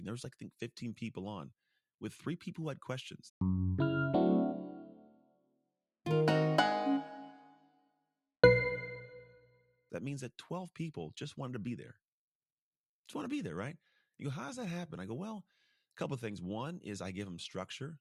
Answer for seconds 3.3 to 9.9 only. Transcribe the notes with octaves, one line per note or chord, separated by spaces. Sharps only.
F#2
C#3 E4 F6
F#3 A3 C4 D4 E4 F#4
D#3 F4 A#4
C4 D#4 F#4 A#4
G#3 F#5
C#4
B1 B4 C7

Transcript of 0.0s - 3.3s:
There was like I think 15 people on with three people who had questions.